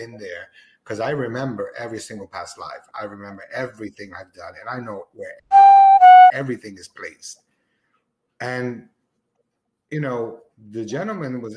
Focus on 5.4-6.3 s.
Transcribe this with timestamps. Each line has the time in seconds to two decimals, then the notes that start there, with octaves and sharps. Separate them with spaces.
5.52 G5
6.00 F#5